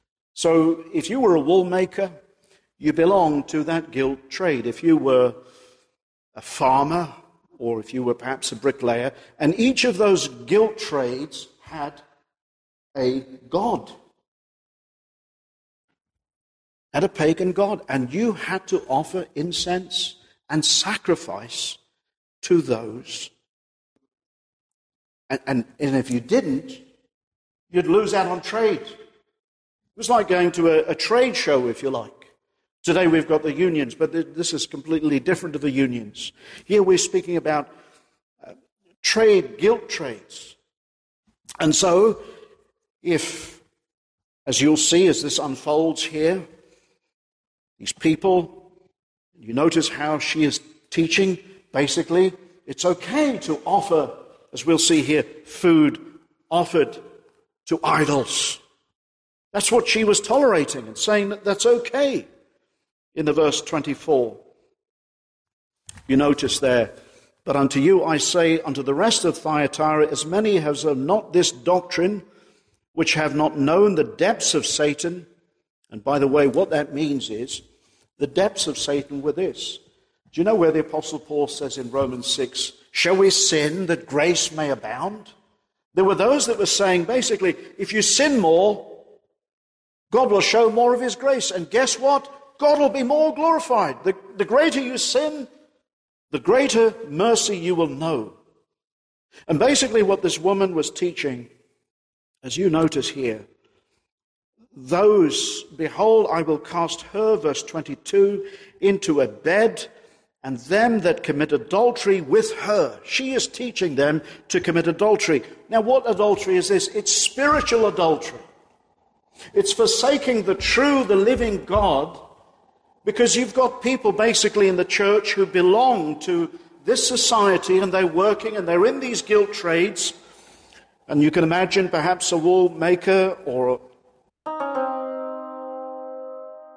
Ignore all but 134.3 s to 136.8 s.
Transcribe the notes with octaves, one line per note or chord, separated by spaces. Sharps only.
D#4
C#4
C4